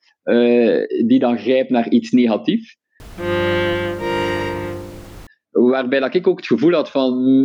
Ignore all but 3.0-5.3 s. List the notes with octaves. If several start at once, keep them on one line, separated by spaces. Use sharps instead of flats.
G2 F3
G2 D3 F3 A#4 A#5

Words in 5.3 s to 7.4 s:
Waarbij dat ik ook het gevoel had van,